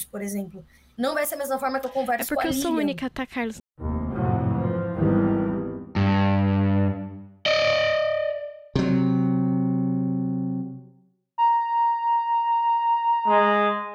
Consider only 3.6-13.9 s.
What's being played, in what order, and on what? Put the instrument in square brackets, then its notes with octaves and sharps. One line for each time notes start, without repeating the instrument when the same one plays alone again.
[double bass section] F1 D#2
G#1 F2 A2 C3 F#3
E3 F3
G#1 E2 D#3 E3 G3
[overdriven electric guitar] G2
D5 D#5
[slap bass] C3 F#3
[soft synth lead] A#5
[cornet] G#3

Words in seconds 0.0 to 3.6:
por exemplo não vai ser a mesma forma que eu converso com a É porque eu sou única, tá, Carlos?